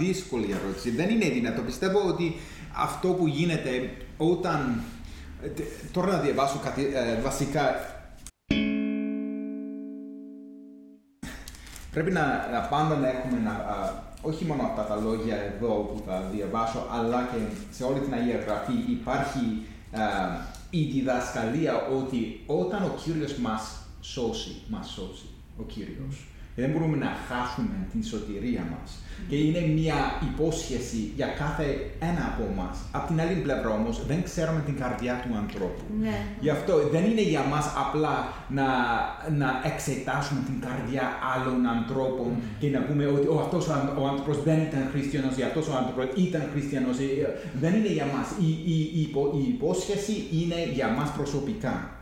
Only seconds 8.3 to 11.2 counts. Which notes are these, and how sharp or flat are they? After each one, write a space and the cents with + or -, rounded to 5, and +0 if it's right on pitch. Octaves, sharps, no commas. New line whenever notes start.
A3 -45 C#4 +0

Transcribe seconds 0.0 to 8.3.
δύσκολη ερώτηση. Δεν είναι δυνατό. Πιστεύω ότι αυτό που γίνεται όταν. ε, τε- Τώρα να διαβάσω κάτι ε, βασικά.